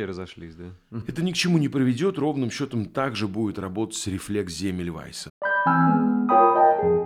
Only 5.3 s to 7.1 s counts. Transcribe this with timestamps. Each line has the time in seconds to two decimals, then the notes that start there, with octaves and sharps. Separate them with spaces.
5.42 D5 B5 G6
5.66 E3 C4 G#5 E6 F6
5.87 G#3 B3
6.29 F4 A#4 C#5 G5 B5 D#6
6.55 A#4 D#5 G5 A5
6.79 F2 G#4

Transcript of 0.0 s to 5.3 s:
и разошлись, да? Это ни к чему не приведет, ровным счетом также будет работать рефлекс Земельвайса,